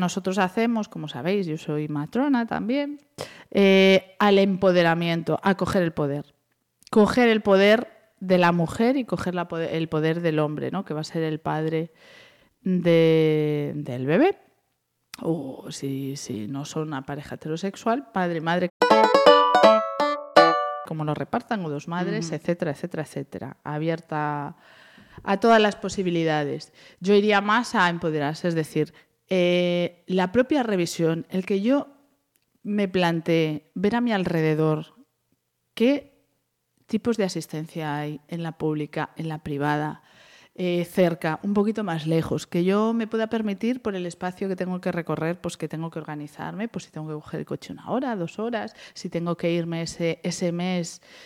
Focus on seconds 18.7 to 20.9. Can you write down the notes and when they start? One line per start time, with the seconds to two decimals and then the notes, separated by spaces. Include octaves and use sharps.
18.82 B4
18.90 A3 A4 C#5
19.04 B4
19.14 C#5
19.26 D4 B4 D5
19.55 F#5
19.63 A3 C#5 E5
20.00 D4
20.36 E3 D5 F#5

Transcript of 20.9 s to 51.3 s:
como lo repartan, o dos madres, etcétera, etcétera, etcétera. Abierta a todas las posibilidades. Yo iría más a empoderarse, es decir, eh, la propia revisión, el que yo me plantee ver a mi alrededor qué tipos de asistencia hay en la pública, en la privada, eh, cerca, un poquito más lejos, que yo me pueda permitir por el espacio que tengo que recorrer, pues que tengo que organizarme, pues si tengo que coger el coche una hora, dos horas, si tengo que irme ese, ese mes